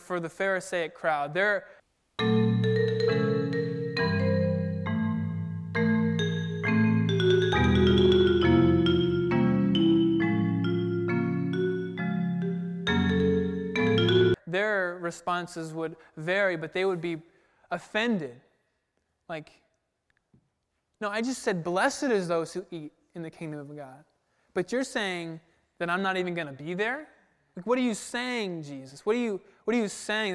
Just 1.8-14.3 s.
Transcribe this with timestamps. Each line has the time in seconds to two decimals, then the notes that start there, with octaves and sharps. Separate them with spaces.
2.19 A#2 F#3 A3 C4 A4
2.64 A4
2.76 A#4
2.88 A4
3.00 A#4
3.08 C3 E3 G#3 C#4 A4
3.53 A#4
3.97 G2 E3 G3 C4 A#4
4.20 C5
4.86 G#2 E3 A3
5.75 G#2 E3 A3 A#4
6.19 G#4
6.64 A2 E3 A3 C4
7.09 G4
7.20 F#4
7.30 G4
7.42 G#4
7.52 E2 B2 G3 B3 G#4
7.64 G#4
7.75 F#4
7.87 F4
7.98 F#4
8.12 F#4
8.27 F4
8.42 F2 C3 F3 A#3 E4
8.86 F4
9.31 C3 E3 G3 A#3 C#4
9.75 E4
10.20 A2 F3 G#3 C#4
10.64 F4
11.08 C#3 F3 A#3 C#4
11.53 F#4
11.98 C#3 F3 G#3
12.42 G4
12.87 F2 C#3 F#3 A#3 C#4 G#4
13.09 A4
13.20 A4
13.76 A2 F3 G#3 B3 A4
13.87 G#4
13.98 F4
14.09 F#4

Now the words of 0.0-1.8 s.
for the Pharisaic crowd. Their,